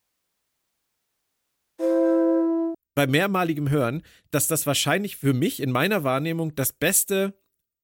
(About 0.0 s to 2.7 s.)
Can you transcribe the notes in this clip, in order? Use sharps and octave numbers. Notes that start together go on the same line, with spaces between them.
E4 C5